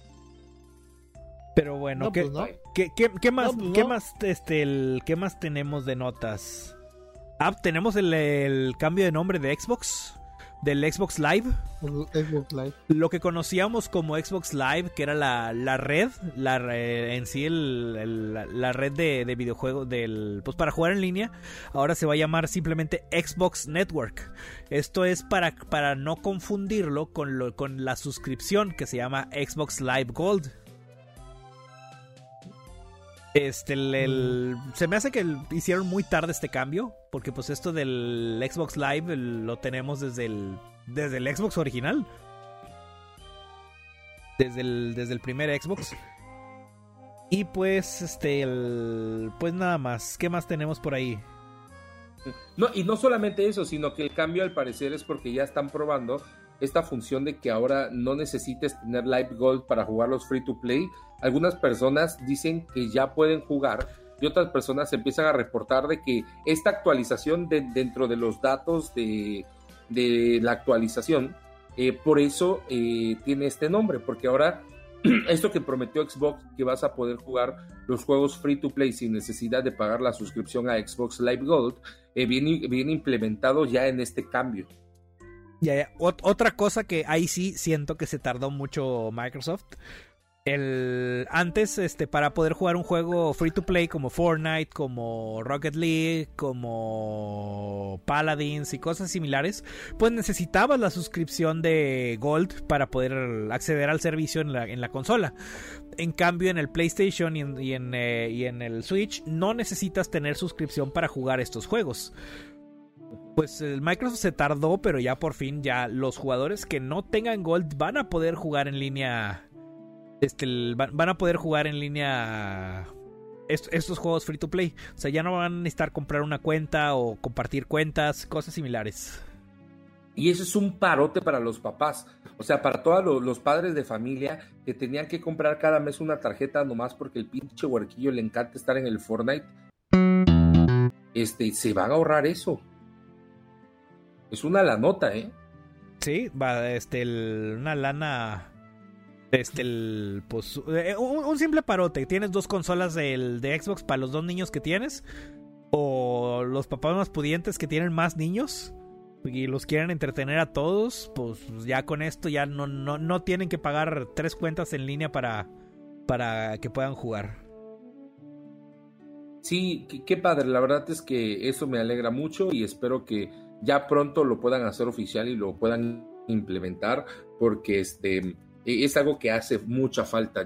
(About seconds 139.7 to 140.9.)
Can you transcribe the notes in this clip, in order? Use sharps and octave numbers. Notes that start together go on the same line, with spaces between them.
F#3
E2
E2
B2